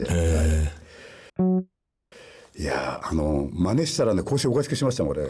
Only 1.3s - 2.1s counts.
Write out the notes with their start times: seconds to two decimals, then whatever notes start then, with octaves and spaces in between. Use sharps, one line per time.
1.39 F#3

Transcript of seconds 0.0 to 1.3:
はい